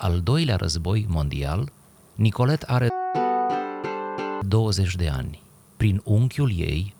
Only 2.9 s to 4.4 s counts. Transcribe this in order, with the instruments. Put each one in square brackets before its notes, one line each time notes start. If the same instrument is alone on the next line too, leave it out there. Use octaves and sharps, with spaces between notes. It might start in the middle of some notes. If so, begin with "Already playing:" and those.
Already playing: [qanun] F#4
G3 B3 F#4 A4
G3 D4 A4 C5
G3 D4 A4 C5
G3 D4 A4 C5